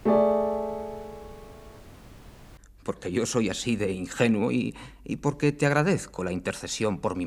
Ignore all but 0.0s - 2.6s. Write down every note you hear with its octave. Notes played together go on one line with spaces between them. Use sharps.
A3 G#4 D5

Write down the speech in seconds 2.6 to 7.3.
porque yo soy así de ingenuo y, y porque te agradezco la intercesión por mi